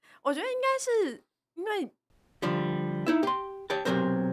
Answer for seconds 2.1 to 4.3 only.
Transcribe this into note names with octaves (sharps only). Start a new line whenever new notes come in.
D3 F3 G3
D#4 E4 E5
G4 C6
G4 C#5 G5 A5
B1 G#2 C3 F#3 A#4 C5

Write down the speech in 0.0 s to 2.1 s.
我觉得应该是因为